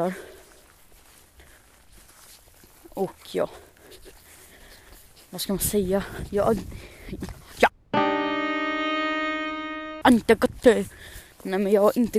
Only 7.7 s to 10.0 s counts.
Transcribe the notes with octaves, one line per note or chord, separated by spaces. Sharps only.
D4 D#4 G4 D#5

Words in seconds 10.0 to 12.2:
har inte gått Nej men jag har inte